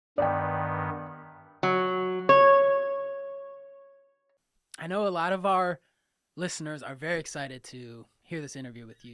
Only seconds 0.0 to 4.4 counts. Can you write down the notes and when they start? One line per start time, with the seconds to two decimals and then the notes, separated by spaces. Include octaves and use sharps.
0.18 G2 D#3 B3 D5 G5
1.63 F#3
2.29 C#5